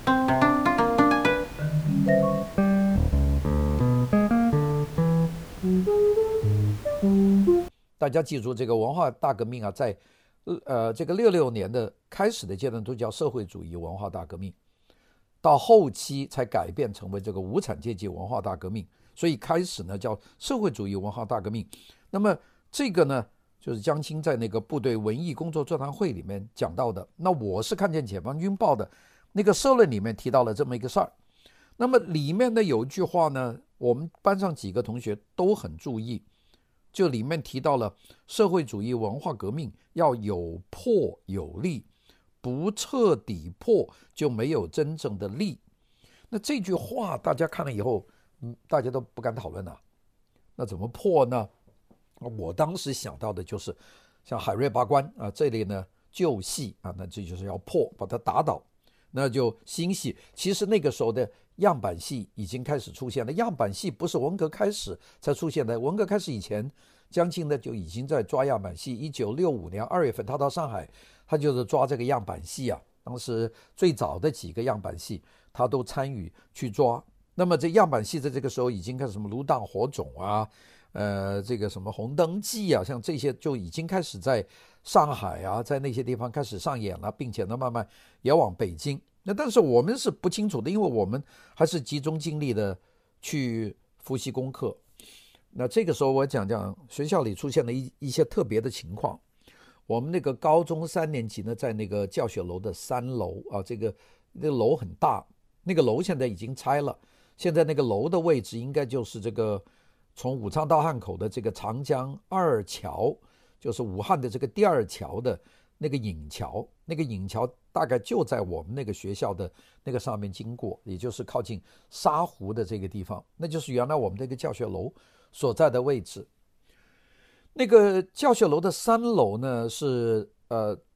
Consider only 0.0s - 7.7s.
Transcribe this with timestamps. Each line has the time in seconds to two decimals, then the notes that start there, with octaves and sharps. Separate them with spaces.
0.07 C4
0.28 C3
0.41 D4
0.66 F4
0.78 A#3
0.98 D4
1.11 G#5
1.25 B4
1.59 D3 D#3
1.86 G3 C#4
2.06 B4 C5 E5 A#6
2.23 C#6
2.58 G3
2.96 D#1
3.13 C#2
3.45 D2
3.80 B2
4.13 G#3
4.31 A#3
4.53 D3
4.98 E3
5.62 F#3
5.87 G#4
6.16 A4
6.43 G#2
6.85 D5
7.02 G3
7.47 F4